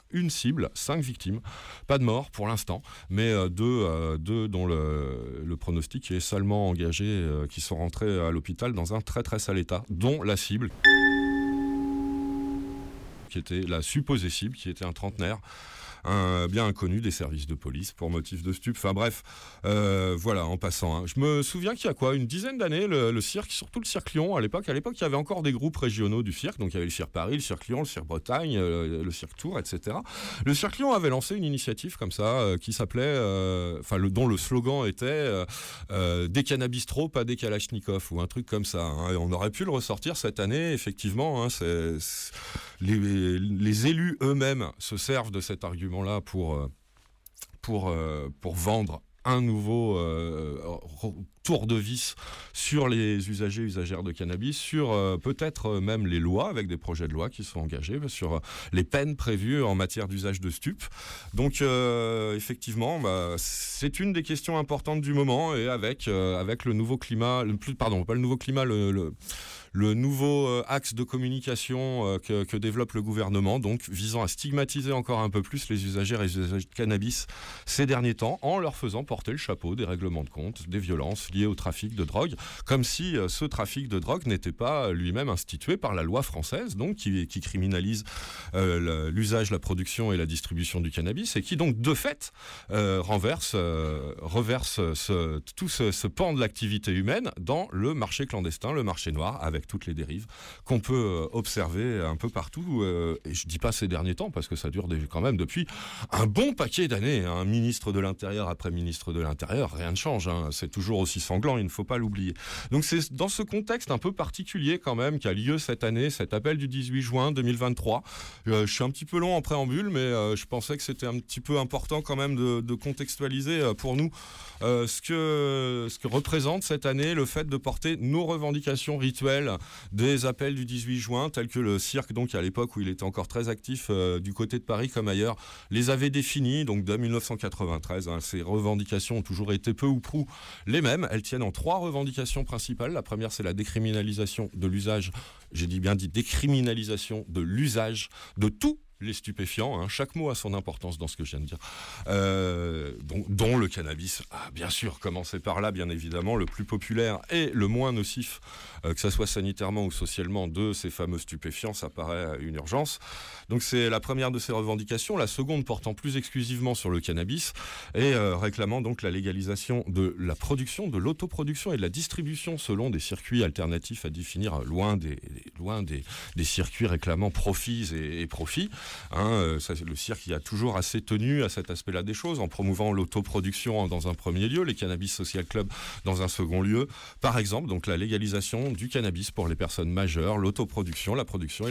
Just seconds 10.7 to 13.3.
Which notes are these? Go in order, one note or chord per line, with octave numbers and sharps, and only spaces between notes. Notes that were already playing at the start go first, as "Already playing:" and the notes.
C#4 G4 G#5 A6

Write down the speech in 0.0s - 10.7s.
Une cible, cinq victimes, pas de mort pour l'instant, mais deux, deux dont le, le pronostic est salement engagé, euh, qui sont rentrés à l'hôpital dans un très très sale état, dont la cible